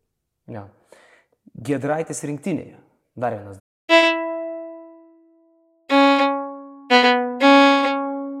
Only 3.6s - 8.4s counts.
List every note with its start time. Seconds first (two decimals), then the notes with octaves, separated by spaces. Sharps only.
3.90 E4
5.90 C#4
6.90 B3
7.41 C#4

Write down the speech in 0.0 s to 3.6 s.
Ja. Gedraitis rinktinėje. Dar vienas